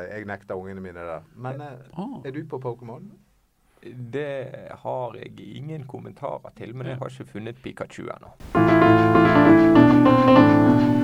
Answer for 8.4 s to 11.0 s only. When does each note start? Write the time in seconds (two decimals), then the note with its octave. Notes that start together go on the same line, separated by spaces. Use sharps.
8.55 A2 E3 F4
8.68 E4
8.81 A2 E3 F4
9.15 A2 E3 F4
9.25 E4
9.35 D4
9.45 A2 E3 E4
9.75 B2 D4
9.91 D4
10.05 B2 C4
10.28 C4
10.36 A2 E3 D4
10.66 B2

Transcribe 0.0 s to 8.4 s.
Jeg nekta ungene mine der. Men eh, Ah. er du på Pokémon? Det har jeg ingen kommentarer til, men jeg har ikke funnet Pikachu ennå.